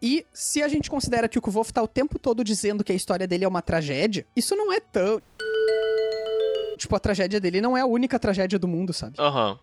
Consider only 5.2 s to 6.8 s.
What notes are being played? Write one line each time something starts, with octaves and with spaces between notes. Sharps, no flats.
A4 F#6
A4
E5 F#6
A4
E5
E5
A4
C5
G#4